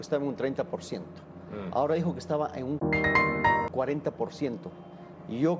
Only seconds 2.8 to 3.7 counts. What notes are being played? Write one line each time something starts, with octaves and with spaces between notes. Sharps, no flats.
D#2 D#3 G3
C7
A#6
C6 C7
A#5 A#6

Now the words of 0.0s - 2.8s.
que estaba en un 30%. Mm. Ahora dijo que estaba en un